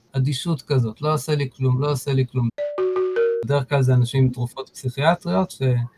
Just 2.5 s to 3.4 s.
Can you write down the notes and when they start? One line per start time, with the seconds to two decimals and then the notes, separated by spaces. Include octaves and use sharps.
2.58 D5
2.78 F#4
2.96 F#4
3.16 A#4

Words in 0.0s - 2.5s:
אדישות כזאת, לא עושה לי כלום, לא עושה לי כלום.